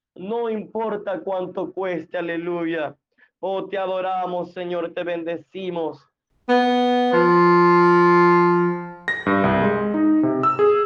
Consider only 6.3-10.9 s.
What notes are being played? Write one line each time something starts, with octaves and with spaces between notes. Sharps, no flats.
B3
F3
A#6
G2
C2
G#3
D#4
C3
E6
G#4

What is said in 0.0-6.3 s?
no importa cuánto cueste, aleluya. Oh, te adoramos, Señor, te bendecimos.